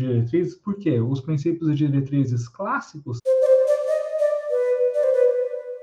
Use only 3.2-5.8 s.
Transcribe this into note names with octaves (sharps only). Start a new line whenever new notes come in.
C5
D5
C5
D5
D#5
D5
B4
D5
C5
B4